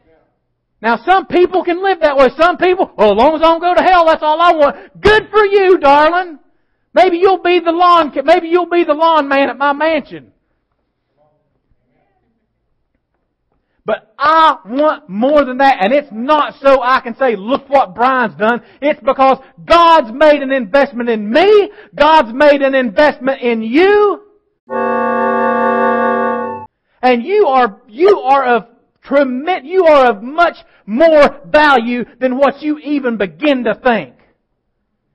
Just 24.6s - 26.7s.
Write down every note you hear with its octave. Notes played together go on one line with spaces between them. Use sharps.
G2 C3 A#3 F#4 A5